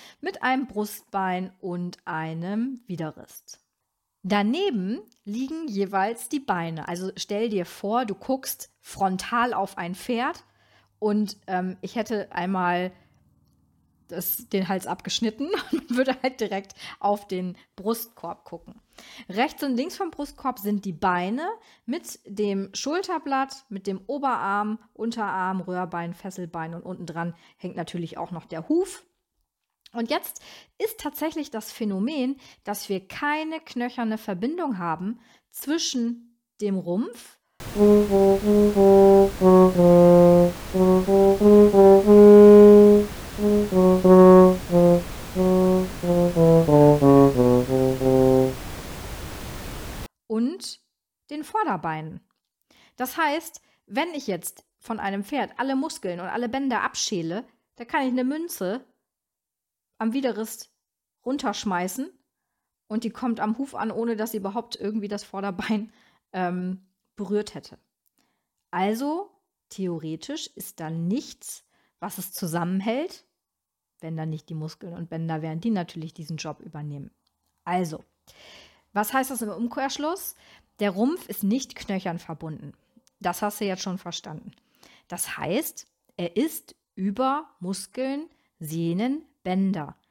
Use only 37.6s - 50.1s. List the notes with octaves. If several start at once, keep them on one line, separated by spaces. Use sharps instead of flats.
G#3
G3
G#3
G3
F#3
F3
F#3
G3
G#3
G3
G#3
G#3
F#3
F#3
F3
F#3
F3
E3
D3
C#3
B2
C3
C3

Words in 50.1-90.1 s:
und den Vorderbeinen. Das heißt, wenn ich jetzt von einem Pferd alle Muskeln und alle Bänder abschäle, da kann ich eine Münze am Widerrist runterschmeißen und die kommt am Huf an, ohne dass sie überhaupt irgendwie das Vorderbein ähm, berührt hätte. Also theoretisch ist da nichts was es zusammenhält, wenn dann nicht die Muskeln und Bänder wären, die natürlich diesen Job übernehmen. Also, was heißt das im Umkehrschluss? Der Rumpf ist nicht knöchern verbunden. Das hast du jetzt schon verstanden. Das heißt, er ist über Muskeln, Sehnen, Bänder